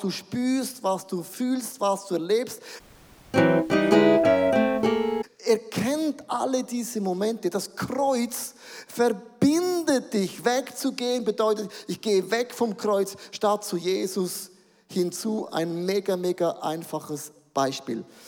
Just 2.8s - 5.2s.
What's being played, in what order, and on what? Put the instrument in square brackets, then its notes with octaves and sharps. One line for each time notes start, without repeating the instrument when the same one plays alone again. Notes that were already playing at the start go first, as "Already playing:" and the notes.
[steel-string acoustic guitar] E3 F#3 C4
E3 G3 D#4
D3 G#3 D#4 E4 G#4 B4
F#2 C#4 A#4 E5 F5
A3 C4
A#3 G#4 A4